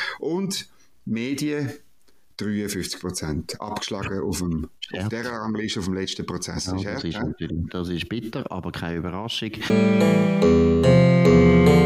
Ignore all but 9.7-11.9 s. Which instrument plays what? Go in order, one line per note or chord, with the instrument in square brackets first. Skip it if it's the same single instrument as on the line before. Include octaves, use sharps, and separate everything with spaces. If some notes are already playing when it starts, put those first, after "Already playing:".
Already playing: [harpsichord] A2 [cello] G3
[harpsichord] E3
E2
[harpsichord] C3 [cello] F3
[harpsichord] E2
D3